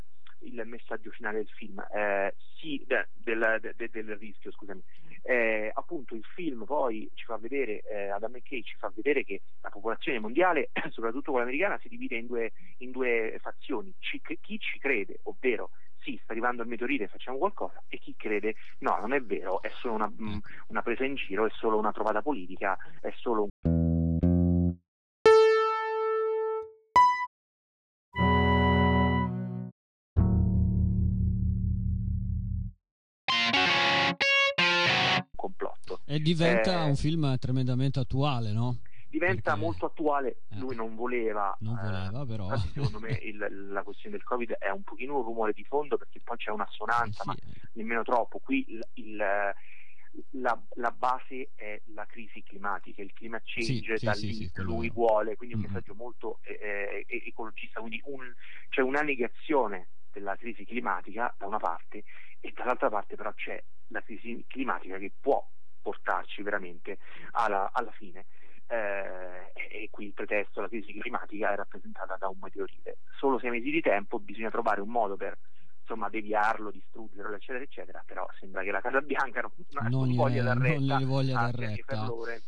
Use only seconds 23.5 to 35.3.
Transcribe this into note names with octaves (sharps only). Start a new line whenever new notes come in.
E2
F2
A4
B5
E2 B2 F#3 B5
E1 D#2 A2 F#3
A#3 C6
C#4 F#4
F3 C#4
C#5
F3
C3 F#3